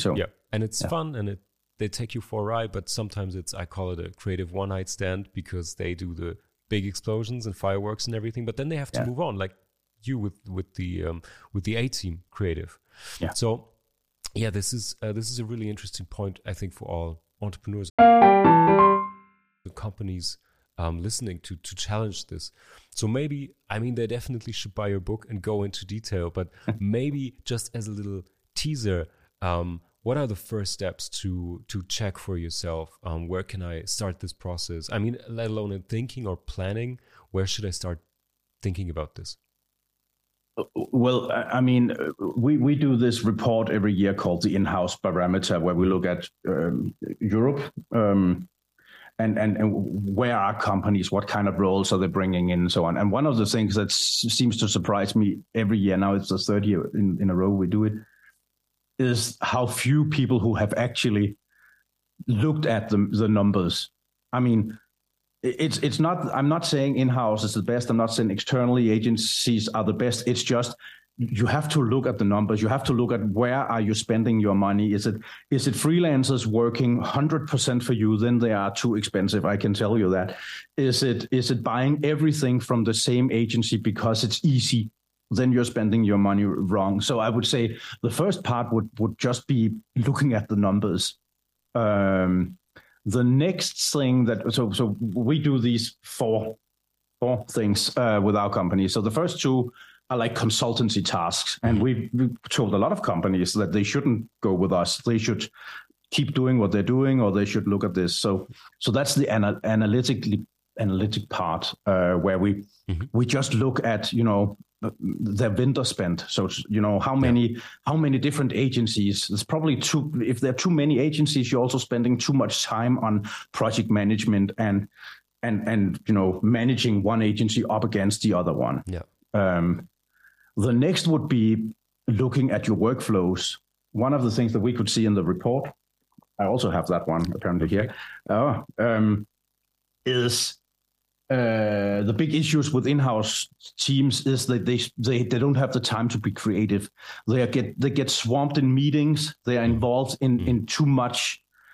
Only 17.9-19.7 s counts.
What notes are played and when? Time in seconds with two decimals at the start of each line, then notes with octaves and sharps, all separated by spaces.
17.99 A#3 F5
18.21 G3 G5
18.44 E3 A5
18.67 G3
18.79 C6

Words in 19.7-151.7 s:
and companies um, listening to to challenge this. So maybe I mean they definitely should buy your book and go into detail, but maybe just as a little teaser. Um, what are the first steps to to check for yourself? Um, where can i start this process? I mean let alone in thinking or planning where should i start thinking about this? Well, I mean, we, we do this report every year called the in-house barometer, where we look at um, Europe um, and, and and where are companies, what kind of roles are they bringing in, and so on. And one of the things that seems to surprise me every year now, it's the third year in, in a row we do it, is how few people who have actually looked at the, the numbers. I mean, it's it's not. I'm not saying in-house is the best. I'm not saying externally agencies are the best. It's just you have to look at the numbers. You have to look at where are you spending your money. Is it is it freelancers working 100% for you? Then they are too expensive. I can tell you that. Is it is it buying everything from the same agency because it's easy? Then you're spending your money wrong. So I would say the first part would would just be looking at the numbers. Um, the next thing that so so we do these four four things uh, with our company. So the first two are like consultancy tasks, and we we told a lot of companies that they shouldn't go with us. They should keep doing what they're doing, or they should look at this. So so that's the ana- analytically analytic part uh, where we mm-hmm. we just look at you know their vendor spend. So you know how many yeah. how many different agencies. There's probably too. If there are too many agencies, you're also spending too much time on project management and and and you know managing one agency up against the other one. Yeah. Um, the next would be looking at your workflows. One of the things that we could see in the report, I also have that one apparently here, uh, um, is uh, the big issues with in-house teams is that they, they they don't have the time to be creative. They get they get swamped in meetings. They are involved in mm. in too much.